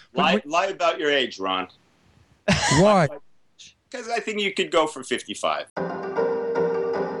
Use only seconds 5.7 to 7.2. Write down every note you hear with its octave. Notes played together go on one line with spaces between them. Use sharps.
G2 G3 C4 G#4
F4
G4
G2 G3 C4 A#4
G2 G3 C4 A#4
G4
G2 G3 C4 G#4